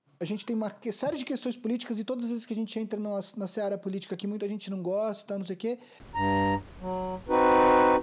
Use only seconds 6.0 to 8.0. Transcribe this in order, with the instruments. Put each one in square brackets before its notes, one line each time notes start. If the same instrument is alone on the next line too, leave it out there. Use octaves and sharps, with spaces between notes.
[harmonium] G2 A#5
F#3
C4 D#4 F#4 B4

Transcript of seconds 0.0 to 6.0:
a gente tem uma série de questões políticas e todas as vezes que a gente entra na, na seara política que muita gente não gosta, não sei o quê,